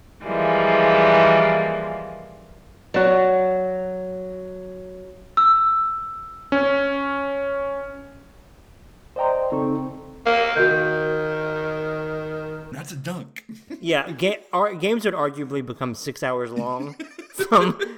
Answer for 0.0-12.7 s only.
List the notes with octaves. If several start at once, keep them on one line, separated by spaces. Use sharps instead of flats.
E3 F3 G3 G#3 A#3
F#3 F#4 D5
E6
C#4
C5 D5 D#5 G5 A#5 C6
C#3 C4 D#4 A4 C#6
A#3
D#3 F#4 A#4 G6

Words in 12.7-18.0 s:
That's a dunk. Yeah, ga- our, games would arguably become six hours long from